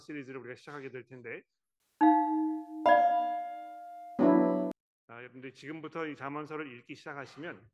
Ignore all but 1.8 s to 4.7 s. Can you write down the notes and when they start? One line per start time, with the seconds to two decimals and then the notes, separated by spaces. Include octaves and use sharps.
2.01 D#4 F5
2.86 D5 F5 B5
4.19 F#3 B3 D4 E4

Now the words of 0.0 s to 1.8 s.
시리즈를 우리가 시작하게 될 텐데